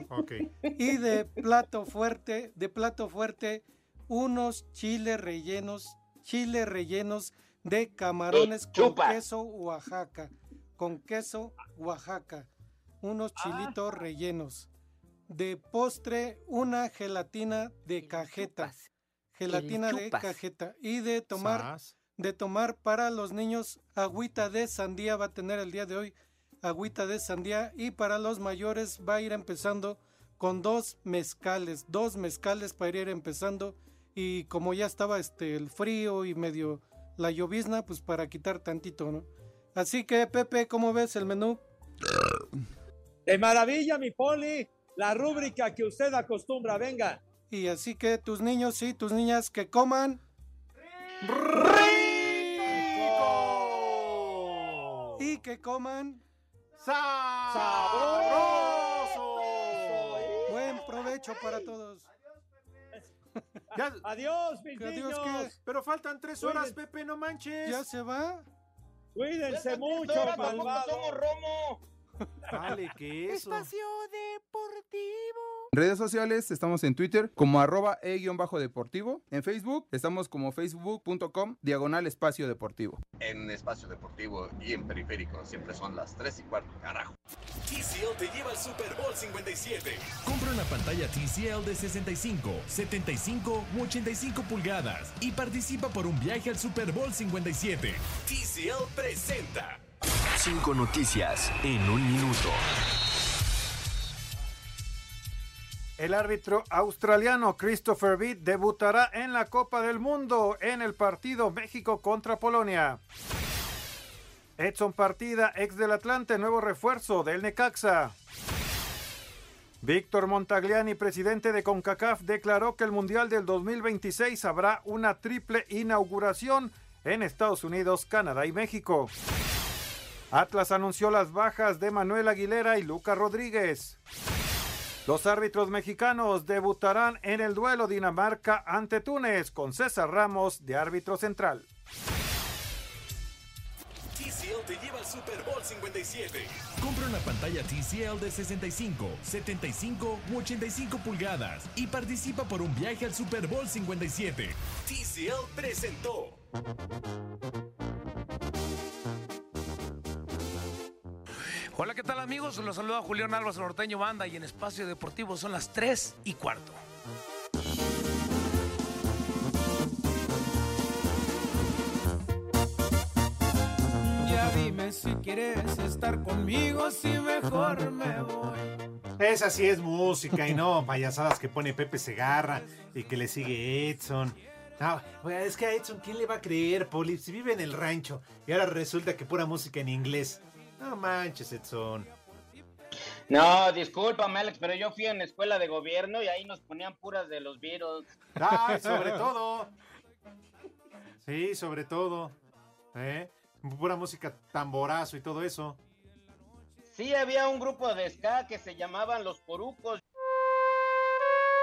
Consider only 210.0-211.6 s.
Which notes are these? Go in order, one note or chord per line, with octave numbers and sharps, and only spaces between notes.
C5
C#5